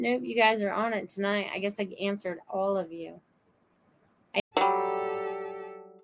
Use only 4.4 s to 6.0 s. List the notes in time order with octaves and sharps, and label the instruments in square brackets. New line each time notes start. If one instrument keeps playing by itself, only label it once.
[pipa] F#3 G3 [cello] G4 A4